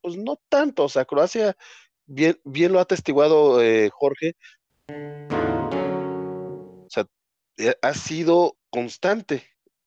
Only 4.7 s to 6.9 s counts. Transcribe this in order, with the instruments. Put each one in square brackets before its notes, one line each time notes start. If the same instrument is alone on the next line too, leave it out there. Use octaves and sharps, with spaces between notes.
[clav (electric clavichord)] D3
E2 A2 D3 D#4 F4 F#4
F#2 D3 F#3 C#4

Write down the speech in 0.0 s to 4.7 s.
pues no tanto, o sea, Croacia, bien, bien lo ha atestiguado eh, Jorge, o